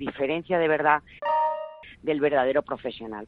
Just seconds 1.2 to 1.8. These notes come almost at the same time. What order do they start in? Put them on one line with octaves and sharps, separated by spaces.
D5 A#5 D#5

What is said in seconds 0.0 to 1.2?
diferencia de verdad